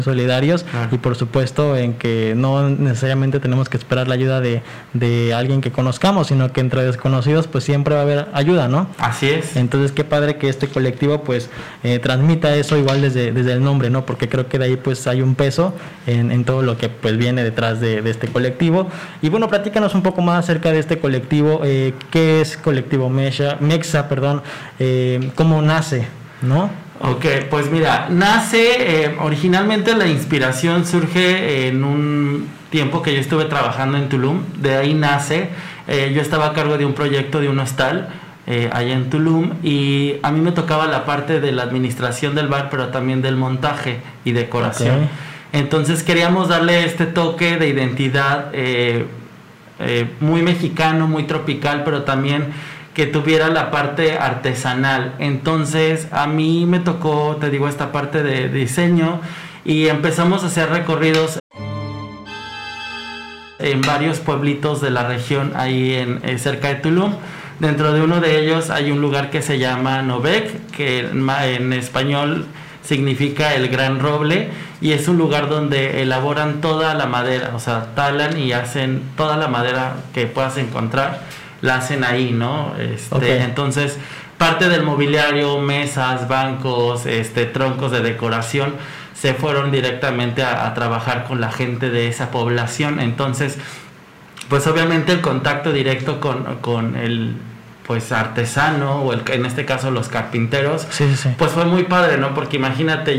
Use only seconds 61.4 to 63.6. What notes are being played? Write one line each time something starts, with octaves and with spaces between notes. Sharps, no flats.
D2 G#2 D4 C6
D#2 G#4 A5 E6 G6 G#6